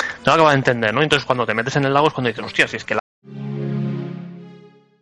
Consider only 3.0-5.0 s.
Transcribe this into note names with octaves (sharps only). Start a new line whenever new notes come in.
C#3 F3 G#3 G4
F#4
G#4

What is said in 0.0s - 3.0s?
lo acabo de entender, ¿no? Entonces cuando te metes en el lago es cuando dices, hostia, si es que el